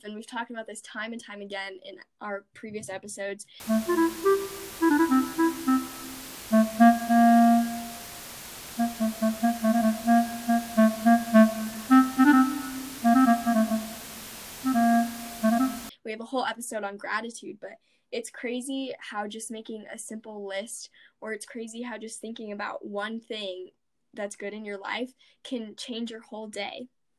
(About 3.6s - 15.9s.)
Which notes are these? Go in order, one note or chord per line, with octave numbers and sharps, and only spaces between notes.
A3
F4
E4
G4
E4
D4
E4
C4
E4
C4
A3
A#3
A#3
A#3
A3
A3
A#3
A3
A#3
A3
A#3
A#3
A3
A#3
A3
C4
C4
D4
C4
A#3
C4
A#3
A#3
A3
A3
C4
A#3
A3
A#3
C4